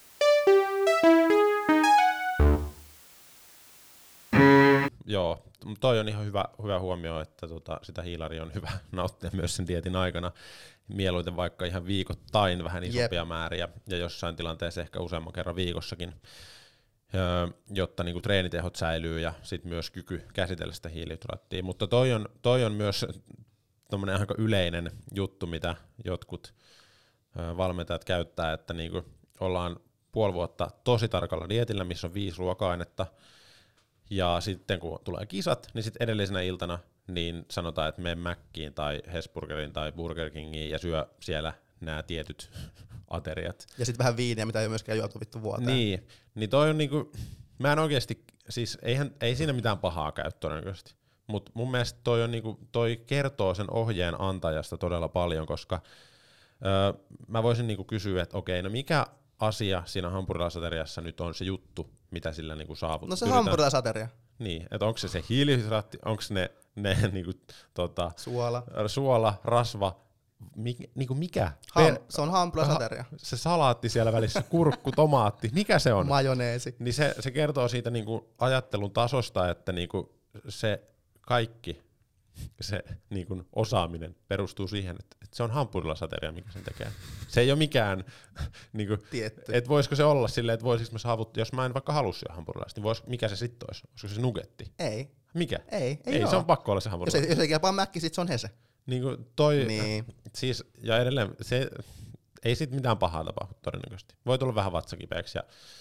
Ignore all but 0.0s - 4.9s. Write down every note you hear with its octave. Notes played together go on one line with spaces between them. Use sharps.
D5
G4
E5
E4
G#4
D#4
G#5
F#5
D2
C#3